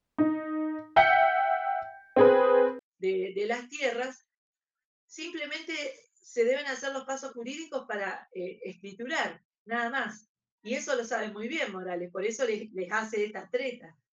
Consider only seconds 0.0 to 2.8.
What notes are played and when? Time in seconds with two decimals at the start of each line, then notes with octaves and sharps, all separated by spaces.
0.18 D#4
0.96 E5 F#5 G5 G6 B6 C#7
2.16 C4 G#4 B4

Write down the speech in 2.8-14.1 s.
de, las tierras, simplemente se deben hacer los pasos jurídicos para eh, escriturar, nada más. Y eso lo sabe muy bien Morales, por eso les, hace esta treta,